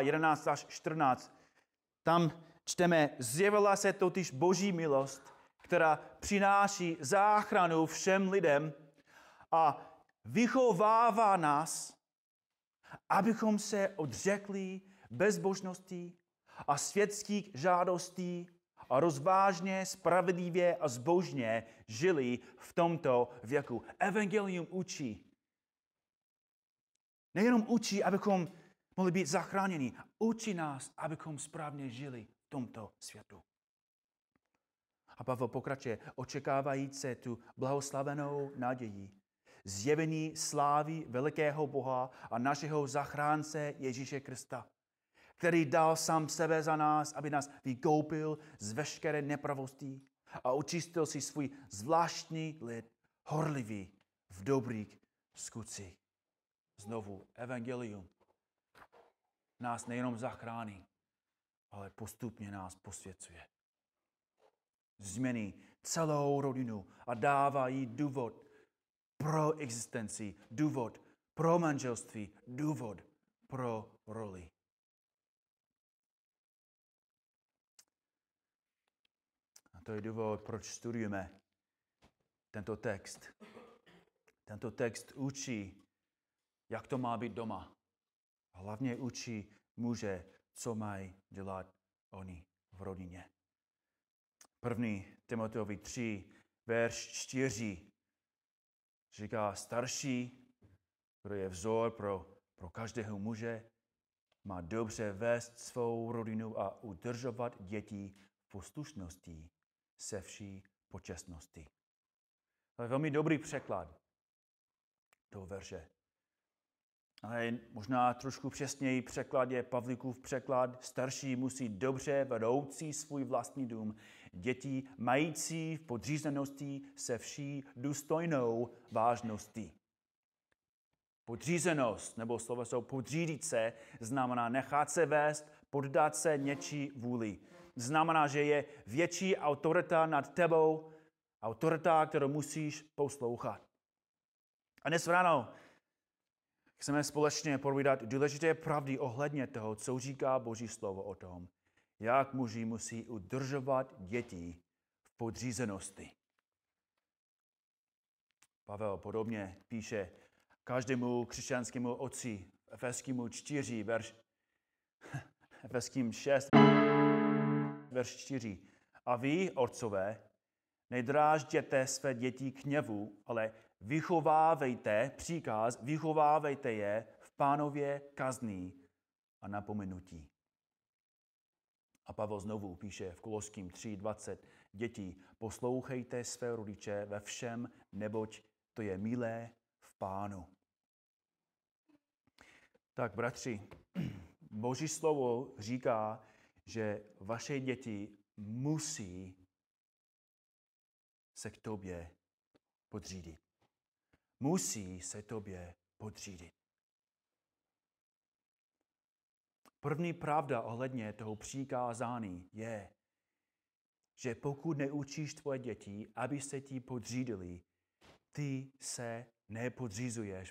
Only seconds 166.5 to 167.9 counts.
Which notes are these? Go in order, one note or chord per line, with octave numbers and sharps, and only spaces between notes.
D3 A3 G#4 E5 B5 F#7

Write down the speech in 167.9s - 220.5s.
verš 4. A vy, otcové, nedrážděte své děti k něvu, ale vychovávejte, příkaz, vychovávejte je pánově kazný a napomenutí. A Pavel znovu píše v Koloským 3.20. Děti, poslouchejte své rodiče ve všem, neboť to je milé v pánu. Tak, bratři, Boží slovo říká, že vaše děti musí se k tobě podřídit. Musí se tobě podřídit. První pravda ohledně toho přikázání je, že pokud neučíš tvoje děti, aby se ti podřídili, ty se nepodřízuješ